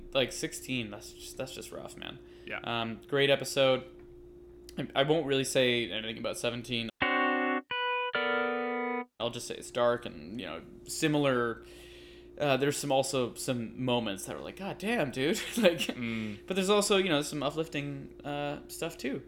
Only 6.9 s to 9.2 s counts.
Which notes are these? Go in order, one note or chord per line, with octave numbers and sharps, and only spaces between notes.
C4 D4 F#4 C5 C#5
B4
B3 A4 A#4 D5 F6